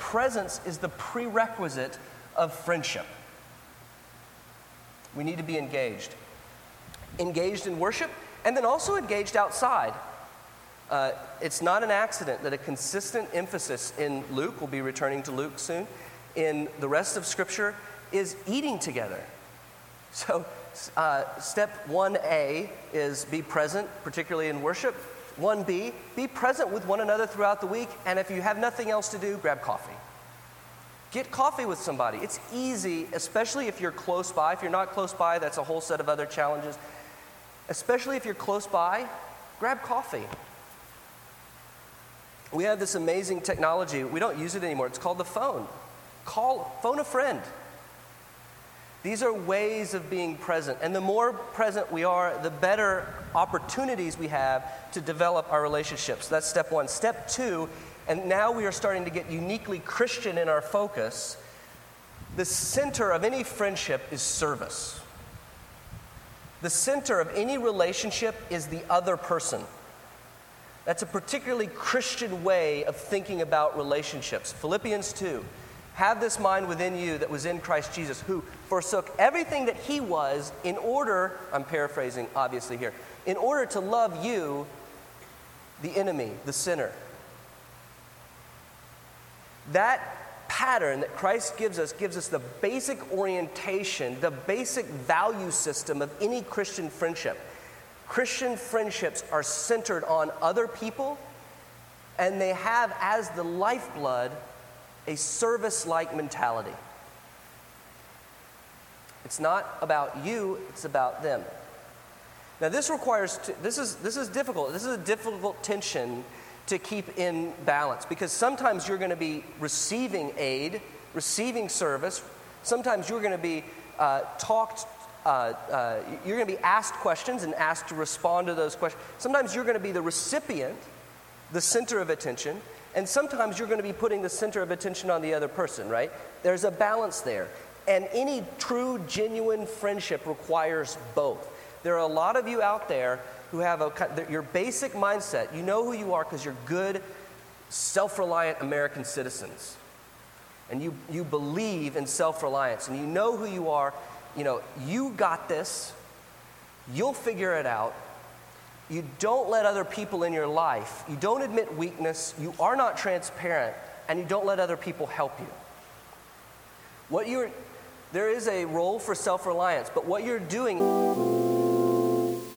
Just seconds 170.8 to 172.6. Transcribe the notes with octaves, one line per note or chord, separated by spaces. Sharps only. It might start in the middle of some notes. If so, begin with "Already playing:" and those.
Already playing: G3 B3 E4 G4
B2 A3 C4 F4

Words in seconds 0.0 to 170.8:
presence is the prerequisite of friendship? We need to be engaged. Engaged in worship, and then also engaged outside. Uh, it's not an accident that a consistent emphasis in Luke, we'll be returning to Luke soon, in the rest of Scripture is eating together. So, uh, step 1A is be present, particularly in worship. 1B, be present with one another throughout the week, and if you have nothing else to do, grab coffee. Get coffee with somebody. It's easy, especially if you're close by. If you're not close by, that's a whole set of other challenges. Especially if you're close by, grab coffee. We have this amazing technology. We don't use it anymore. It's called the phone. Call, phone a friend. These are ways of being present. And the more present we are, the better opportunities we have to develop our relationships. That's step one. Step two and now we are starting to get uniquely Christian in our focus. The center of any friendship is service. The center of any relationship is the other person. That's a particularly Christian way of thinking about relationships. Philippians 2 Have this mind within you that was in Christ Jesus, who forsook everything that he was in order, I'm paraphrasing obviously here, in order to love you, the enemy, the sinner. That pattern that Christ gives us gives us the basic orientation, the basic value system of any Christian friendship. Christian friendships are centered on other people, and they have as the lifeblood a service like mentality. It's not about you, it's about them. Now, this requires, this is, this is difficult. This is a difficult tension to keep in balance because sometimes you're going to be receiving aid, receiving service. Sometimes you're going to be uh, talked, uh, uh, you're going to be asked questions and asked to respond to those questions. Sometimes you're going to be the recipient, the center of attention, and sometimes you're going to be putting the center of attention on the other person, right? There's a balance there. And any true, genuine friendship requires both. There are a lot of you out there who have a, your basic mindset. You know who you are because you're good, self reliant American citizens. And you, you believe in self reliance and you know who you are. You know, you got this, you'll figure it out. You don't let other people in your life, you don't admit weakness, you are not transparent, and you don't let other people help you. What you're, there is a role for self reliance, but what you're doing